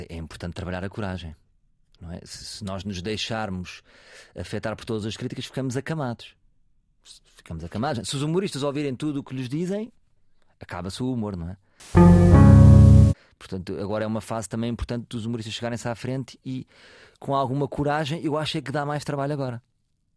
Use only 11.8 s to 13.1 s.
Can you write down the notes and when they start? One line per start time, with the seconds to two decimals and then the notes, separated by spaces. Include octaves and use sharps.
11.95 F#1 F3
12.31 D#2 G#2 C#3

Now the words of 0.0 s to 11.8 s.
é importante trabalhar a coragem. Não é? se, se nós nos deixarmos afetar por todas as críticas, ficamos acamados. Ficamos acamados. Se os humoristas ouvirem tudo o que lhes dizem, acaba-se o humor, não é?